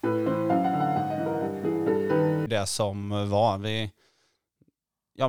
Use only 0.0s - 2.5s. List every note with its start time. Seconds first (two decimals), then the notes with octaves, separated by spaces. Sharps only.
0.03 A2 B4
0.26 E3 C5
0.50 F#2 F5
0.64 F#5
0.73 D3
0.80 F#5
0.96 G#2 F#5
1.10 D#5
1.18 E3
1.26 A#4
1.41 G2
1.63 E3 G#4
1.86 G2 A4
2.09 D#3 B4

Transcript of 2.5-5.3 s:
det som var. Vi, ja